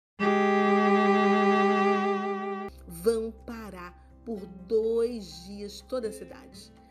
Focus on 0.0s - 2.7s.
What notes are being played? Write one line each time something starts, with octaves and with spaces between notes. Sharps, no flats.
G#3 G4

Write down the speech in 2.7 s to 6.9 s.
vão parar por dois dias toda a cidade.